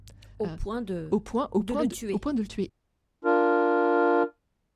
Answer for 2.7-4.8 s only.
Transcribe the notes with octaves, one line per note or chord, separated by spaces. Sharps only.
D4 F4 A#4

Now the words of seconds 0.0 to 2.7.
Au euh, point de, au point, au de point le de, tuer. Au point de le tuer.